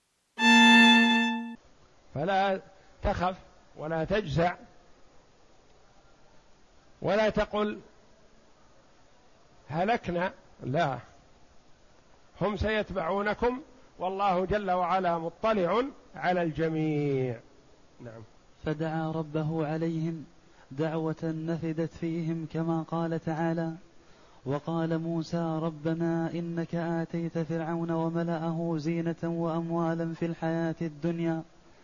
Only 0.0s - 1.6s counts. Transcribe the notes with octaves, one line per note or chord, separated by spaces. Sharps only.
A#3 A5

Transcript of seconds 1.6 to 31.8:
فلا تخف ولا تجزع ولا تقل هلكنا لا. هم سيتبعونكم والله جل وعلا مطلع على الجميع. نعم. فدعا ربه عليهم دعوة نفدت فيهم كما قال تعالى وقال موسى ربنا إنك آتيت فرعون وملأه زينة وأموالا في الحياة الدنيا